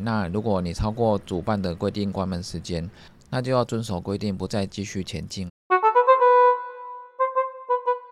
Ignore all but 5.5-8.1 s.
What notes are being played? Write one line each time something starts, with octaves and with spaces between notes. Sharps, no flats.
F#4
A4
B4
C5
B4
C5
C5
B4
B4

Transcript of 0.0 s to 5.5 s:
那如果你超过主办的规定关门时间，那就要遵守规定，不再继续前进。